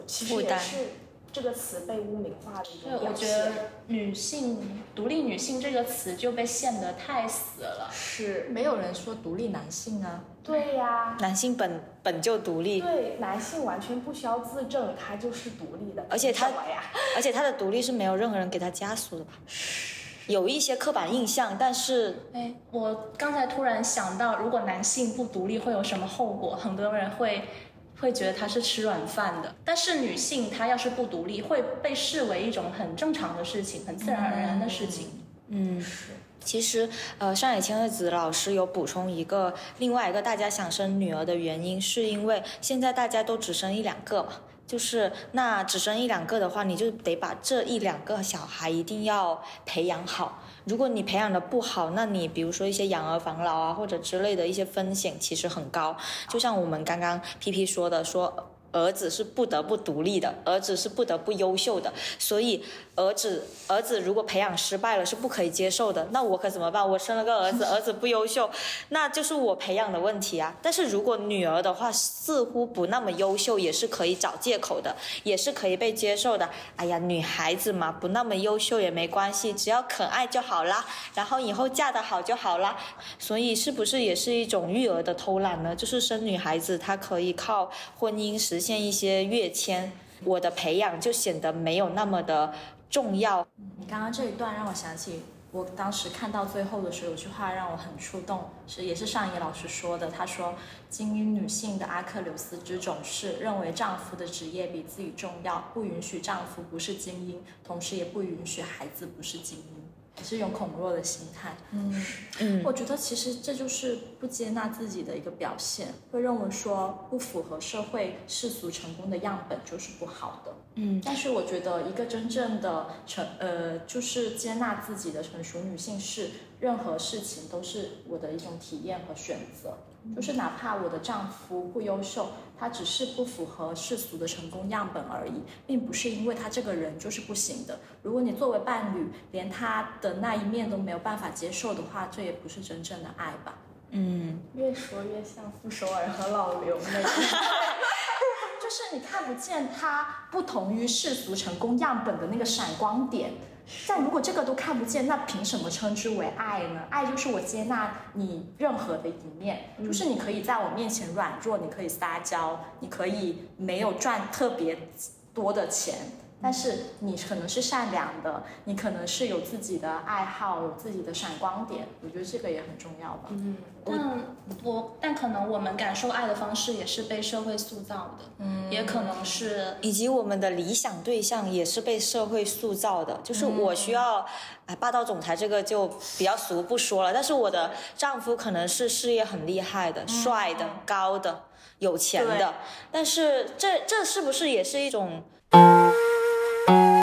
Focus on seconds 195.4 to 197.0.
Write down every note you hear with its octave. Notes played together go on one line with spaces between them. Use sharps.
F3 A#4
F#3 G#5